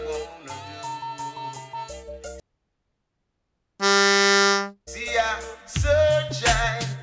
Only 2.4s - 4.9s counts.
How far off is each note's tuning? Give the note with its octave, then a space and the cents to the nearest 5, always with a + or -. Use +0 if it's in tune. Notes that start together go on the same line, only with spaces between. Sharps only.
G3 +25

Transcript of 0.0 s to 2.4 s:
wanna do.